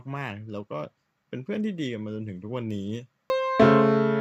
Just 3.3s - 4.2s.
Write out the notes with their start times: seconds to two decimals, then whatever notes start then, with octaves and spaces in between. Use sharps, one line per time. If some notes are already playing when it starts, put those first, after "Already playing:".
Already playing: C5
3.59 C#3 A3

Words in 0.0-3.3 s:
มากๆ แล้วก็เป็นเพื่อนที่ดีกันมาจนถึงทุกวันนี้